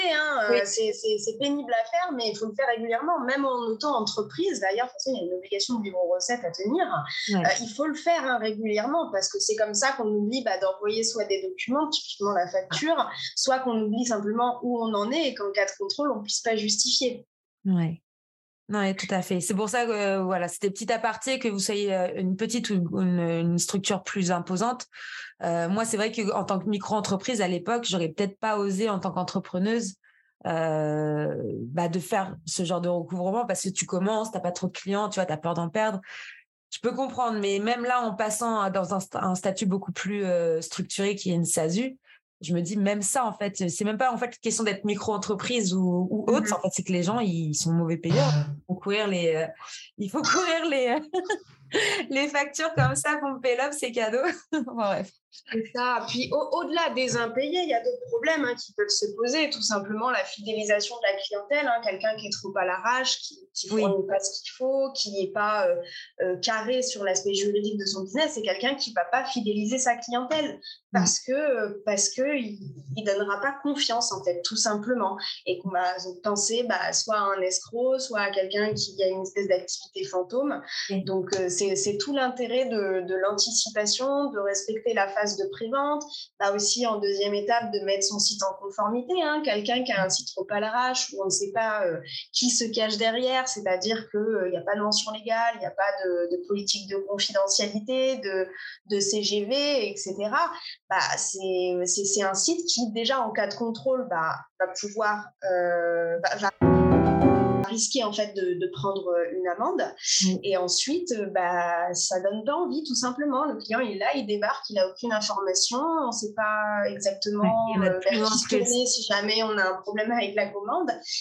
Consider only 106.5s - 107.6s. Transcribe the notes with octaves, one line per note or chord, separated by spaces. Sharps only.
E2 B2 F#3 C#4
C#3 E3 G3 G5
G5
B2 G3 C#4 G5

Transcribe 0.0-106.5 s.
Hein. Euh, c'est pénible à faire, mais il faut le faire régulièrement, même en auto-entreprise. D'ailleurs, de toute façon, il y a une obligation de livre recette à tenir. Euh, il faut le faire hein, régulièrement parce que c'est comme ça qu'on oublie bah, d'envoyer soit des documents, typiquement la facture, soit qu'on oublie simplement où on en est et qu'en cas de contrôle, on ne puisse pas justifier. Ouais. Oui, tout à fait. C'est pour ça que euh, voilà, c'était petit aparté que vous soyez euh, une petite ou une, structure plus imposante. Euh, moi, c'est vrai que en tant que micro-entreprise à l'époque, j'aurais peut-être pas osé en tant qu'entrepreneuse euh, bah, de faire ce genre de recouvrement parce que tu commences, t'as pas trop de clients, tu vois, t'as peur d'en perdre. Je peux comprendre, mais même là, en passant dans un, un statut beaucoup plus structuré qui est une SASU, je me dis même ça en fait c'est même pas en fait question d'être micro-entreprise ou, ou autre mm-hmm. en fait c'est que les gens ils sont mauvais payeurs il faut courir les euh, il faut courir les les factures comme ça pour me payer l'offre c'est cadeau bref c'est ça. Puis au-delà des impayés, il y a d'autres problèmes hein, qui peuvent se poser. Tout simplement la fidélisation de la clientèle. Hein. Quelqu'un qui est trop à l'arrache, qui ne fournit pas ce qu'il faut, qui n'est pas euh, euh, carré sur l'aspect juridique de son business, c'est quelqu'un qui ne va pas fidéliser sa clientèle parce que parce que il, donnera pas confiance en fait, tout simplement, et qu'on va penser bah, soit à un escroc, soit à quelqu'un qui a une espèce d'activité fantôme. Donc euh, c'est tout l'intérêt de, de l'anticipation, de respecter la de prévente, là aussi en deuxième étape de mettre son site en conformité. Hein. Quelqu'un qui a un site trop à l'arrache où on ne sait pas euh, qui se cache derrière, c'est-à-dire qu'il n'y euh, a pas de mention légale, il n'y a pas de, politique de confidentialité, de, de CGV, etc. Bah, c'est un site qui déjà en cas de contrôle bah, va pouvoir euh, va,